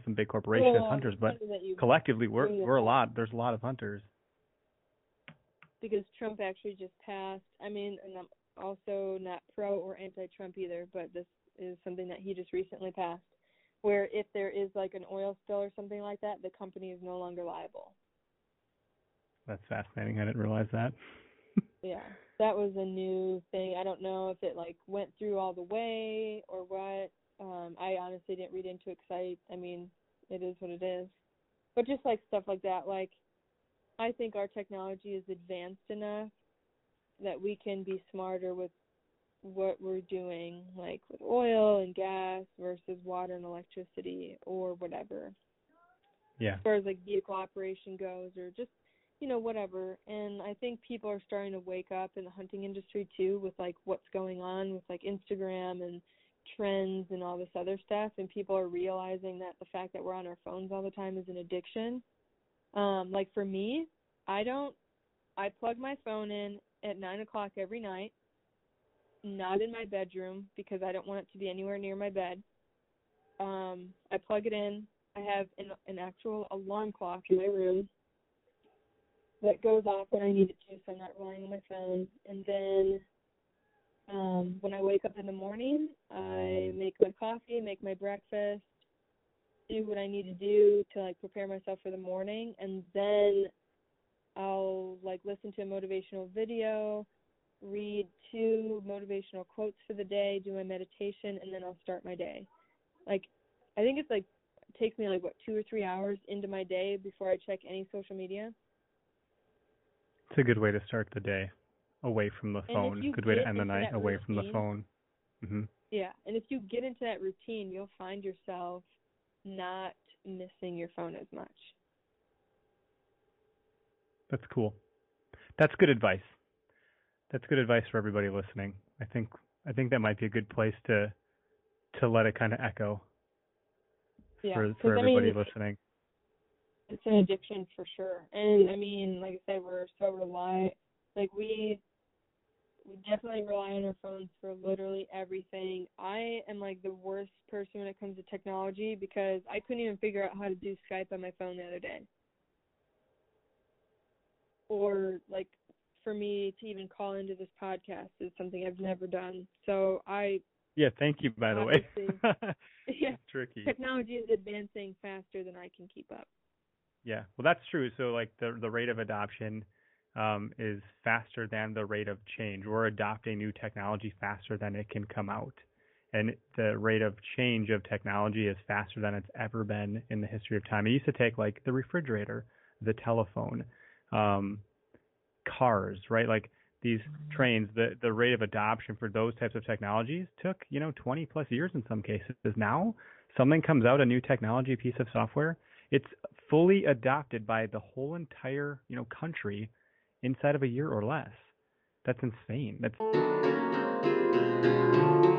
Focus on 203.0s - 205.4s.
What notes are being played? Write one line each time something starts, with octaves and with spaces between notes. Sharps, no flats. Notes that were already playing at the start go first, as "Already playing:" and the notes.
Already playing: A3 A4
D#3 F#3 B3 D4
A#3 C#4 F#4 A#4
G#3 C4 D#4
G3 C4 F4 G#4
B2 G#3 C4
B2 G#3 C#4 F4
D3 F3 A3
F#3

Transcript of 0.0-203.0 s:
some big corporation Well, of hunters, but collectively we're we're a lot. There's a lot of hunters. because Trump actually just passed. I mean, and I'm also not pro or anti-Trump either, but this is something that he just recently passed, where if there is like an oil spill or something like that, the company is no longer liable. That's fascinating. I didn't realize that. Yeah, that was a new thing. I don't know if it like went through all the way or what. Um, I honestly didn't read into it 'cause I, I mean, it is what it is. But just like stuff like that, like I think our technology is advanced enough that we can be smarter with what we're doing, like with oil and gas versus water and electricity or whatever. Yeah. as far as like vehicle operation goes or just you know whatever. And i think people are starting to wake up in the hunting industry too with like what's going on with like instagram and trends and all this other stuff. And people are realizing that the fact that we're on our phones all the time is an addiction. Um like for me i don't i plug my phone in at nine o'clock every night. Not in my bedroom because i don't want it to be anywhere near my bed. Um i plug it in. I have an, an actual alarm clock in my room that goes off when I need it to, so I'm not relying on my phone. And then um, when I wake up in the morning, I make my coffee, make my breakfast, do what I need to do to like prepare myself for the morning, and then I'll like listen to a motivational video, read two motivational quotes for the day, do my meditation, and then I'll start my day. Like I think it's like it takes me like what two or three hours into my day before I check any social media. It's a good way to start the day away from the phone. Good way to end the night away from the routine- phone. Mhm. Yeah, and if you get into that routine, you'll find yourself not missing your phone as much. That's cool. That's good advice. That's good advice for everybody listening. I think I think that might be a good place to to let it kind of echo Yeah, for for I everybody mean, listening. it's an addiction for sure. And I mean, like I said, we're so rely like we we definitely rely on our phones for literally everything. I am like the worst person when it comes to technology because I couldn't even figure out how to do Skype on my phone the other day. Or like for me to even call into this podcast is something I've never done. So I Yeah, thank you by the way. Yeah, Tricky. technology is advancing faster than I can keep up. Yeah, well, that's true. So, like the the rate of adoption um, is faster than the rate of change. We're adopting new technology faster than it can come out, and the rate of change of technology is faster than it's ever been in the history of time. It used to take like the refrigerator, the telephone, um, cars, right? Like these trains, the the rate of adoption for those types of technologies took you know 20 plus years in some cases. Now, something comes out, a new technology, piece of software, it's fully adopted by the whole entire you know country inside of a year or less. That's insane. That's